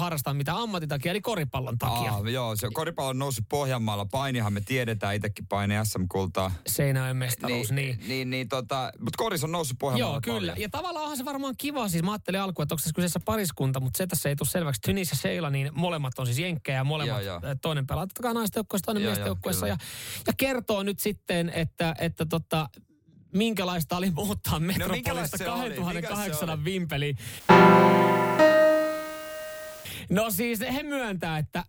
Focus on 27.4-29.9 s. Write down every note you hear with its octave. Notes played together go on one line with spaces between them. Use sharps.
B2 F3 G3
D#4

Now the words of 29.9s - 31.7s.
No siis he myöntää, että